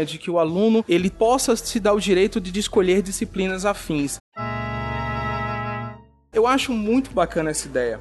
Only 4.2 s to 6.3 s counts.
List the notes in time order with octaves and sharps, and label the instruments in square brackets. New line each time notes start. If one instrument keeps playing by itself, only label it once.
[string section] C#2 A3 A#5 [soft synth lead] A#2 [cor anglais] G#3 [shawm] E5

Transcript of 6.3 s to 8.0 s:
Eu acho muito bacana essa ideia.